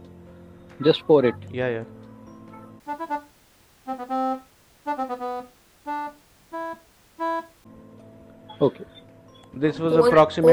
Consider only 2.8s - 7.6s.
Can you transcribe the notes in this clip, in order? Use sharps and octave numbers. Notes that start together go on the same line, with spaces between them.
D4
E4
D4
C4
B3
C4
D4
C4
B3
B3
D4
E4
E4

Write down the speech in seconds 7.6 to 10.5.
Okay. This was Pour, approximately.